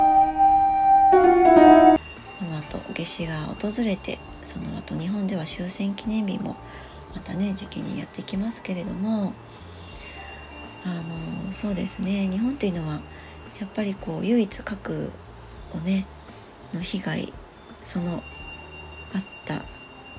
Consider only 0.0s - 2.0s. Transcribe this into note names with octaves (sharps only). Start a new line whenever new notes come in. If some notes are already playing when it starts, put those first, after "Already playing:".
Already playing: D#4 G5
G5
F#4 F5
F4 F#5
E4
D#4
E4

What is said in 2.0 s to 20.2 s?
この後夏至が訪れてその後日本では終戦記念日もまたね時期にやってきますけれどもあのそうですね日本っていうのはやっぱりこう唯一核をねの被害そのあった、えー、